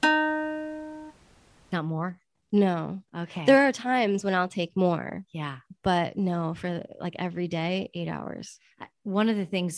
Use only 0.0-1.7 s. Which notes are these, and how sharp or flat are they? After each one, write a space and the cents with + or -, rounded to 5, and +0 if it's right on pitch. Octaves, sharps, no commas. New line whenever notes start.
D#4 -15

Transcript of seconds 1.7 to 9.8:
not more. No. Okay. There are times when I'll take more, yeah. but no, for like every day, eight hours. One of the things